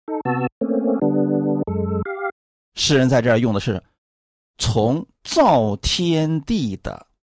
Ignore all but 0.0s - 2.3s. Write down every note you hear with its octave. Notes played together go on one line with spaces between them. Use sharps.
D#4 A4
C3 B3 F#4 A5 E6
A3 A#3 C4 C#4
D3 G3 B3 D4
F#2 G#3 A4
G4 F5